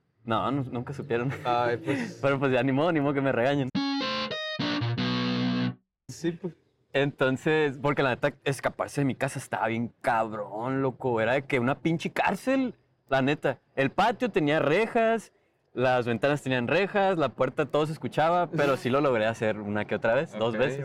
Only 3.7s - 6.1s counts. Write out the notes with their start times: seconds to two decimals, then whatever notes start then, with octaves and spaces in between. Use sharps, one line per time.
3.76 C#4
4.01 A3 C5
4.32 D#5
4.60 A#3 D4
4.81 A#2
4.97 B1 B2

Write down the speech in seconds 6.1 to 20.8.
sí, pues. Entonces, porque la neta, escaparse de mi casa estaba bien cabrón, loco. Era de que una pinche cárcel, la neta. El patio tenía rejas, las ventanas tenían rejas, la puerta todo se escuchaba, pero sí lo logré hacer una que otra vez, dos veces.